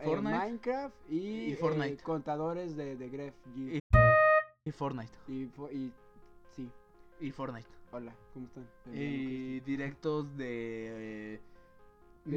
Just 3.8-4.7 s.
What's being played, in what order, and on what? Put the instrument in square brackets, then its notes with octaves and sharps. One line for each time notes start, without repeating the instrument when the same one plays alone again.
[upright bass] A#2 [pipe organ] D#5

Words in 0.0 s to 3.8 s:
eh, Fortnite. Minecraft. Y, Y Fortnite. eh, contadores de, de Gref G.